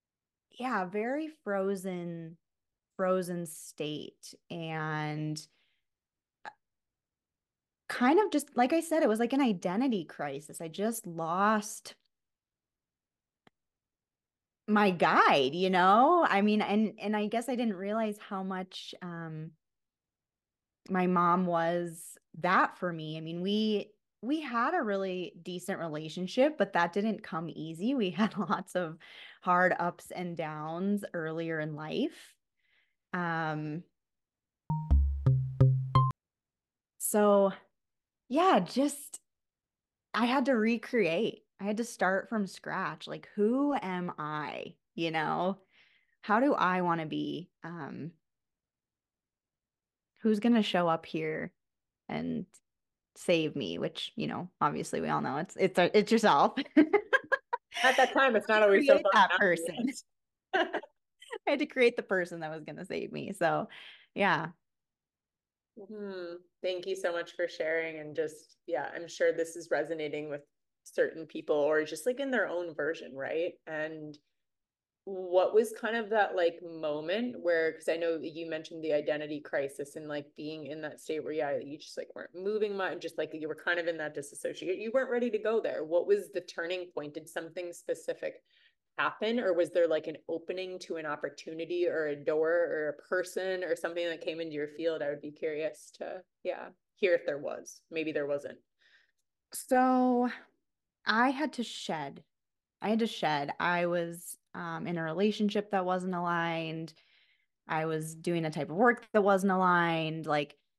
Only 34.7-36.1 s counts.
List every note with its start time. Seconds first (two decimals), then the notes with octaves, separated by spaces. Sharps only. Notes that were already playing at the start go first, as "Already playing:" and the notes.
Already playing: D#3 A#5
34.91 C#2
35.26 C3
35.61 C3
35.95 C3 C6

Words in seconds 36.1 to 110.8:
so yeah, just I had to recreate. I had to start from scratch. Like, who am I? You know, how do I want to be? Um, who's going to show up here and save me? Which, you know, obviously we all know it's it's it's yourself. At that time, it's not always so that person. I had to create the person that was going to save me. So, yeah, Mm-hmm. Thank you so much for sharing. And just, yeah, I'm sure this is resonating with certain people or just like in their own version, right? And what was kind of that like moment where, because I know you mentioned the identity crisis and like being in that state where, yeah, you just like weren't moving much, just like you were kind of in that disassociate, you weren't ready to go there. What was the turning point? Did something specific happen or was there like an opening to an opportunity or a door or a person or something that came into your field? I would be curious to yeah hear if there was. Maybe there wasn't. So i had to shed. I had to shed. I was um, in a relationship that wasn't aligned i was doing a type of work that wasn't aligned like